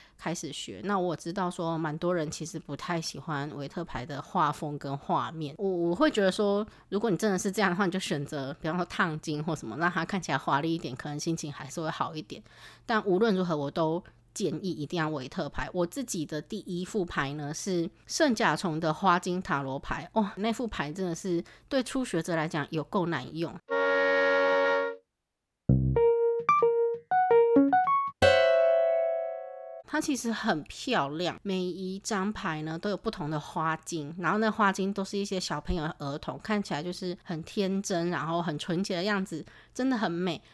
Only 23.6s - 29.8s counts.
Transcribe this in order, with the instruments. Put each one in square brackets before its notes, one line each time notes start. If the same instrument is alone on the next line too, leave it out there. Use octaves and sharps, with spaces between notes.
[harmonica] C#4 A#4 C#5
[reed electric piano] C2
A#4
D6
A#4
F#5
A#4
C#4
F#5
C#6
[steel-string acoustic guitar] C5 C#5 E5 F#5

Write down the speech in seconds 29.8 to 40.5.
它其实很漂亮，每一张牌呢都有不同的花精，然后那花精都是一些小朋友儿童，看起来就是很天真，然后很纯洁的样子，真的很美。